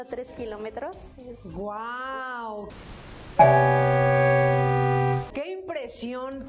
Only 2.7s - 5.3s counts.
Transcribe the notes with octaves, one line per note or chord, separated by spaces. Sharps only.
C3 B3 G4 C#5 D5 E5 G#5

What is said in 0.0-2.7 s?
a tres kilómetros? ¡Wow!